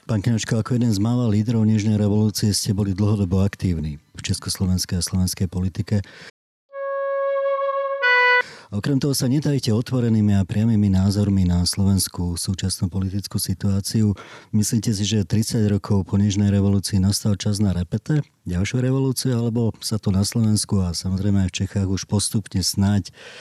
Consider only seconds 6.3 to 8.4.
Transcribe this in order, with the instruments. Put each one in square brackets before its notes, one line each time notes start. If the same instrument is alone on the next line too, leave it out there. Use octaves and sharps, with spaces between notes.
[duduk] C#5
[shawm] B4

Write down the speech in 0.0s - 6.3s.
Pán Kinočko, ako jeden z mála lídrov Nežnej revolúcie ste boli dlhodobo aktívni v československej a slovenskej politike.